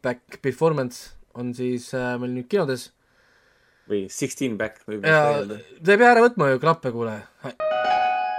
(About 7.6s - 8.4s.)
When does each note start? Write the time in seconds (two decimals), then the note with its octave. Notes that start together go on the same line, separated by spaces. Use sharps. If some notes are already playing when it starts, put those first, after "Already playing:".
Already playing: D#5
7.71 F#5
7.84 F#5
7.90 G#5